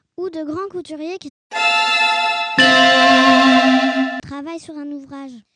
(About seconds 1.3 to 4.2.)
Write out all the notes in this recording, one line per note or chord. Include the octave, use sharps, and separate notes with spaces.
F5 A5 E6
C4 E5 F5 A6 F#7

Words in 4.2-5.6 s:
travaillent sur un ouvrage.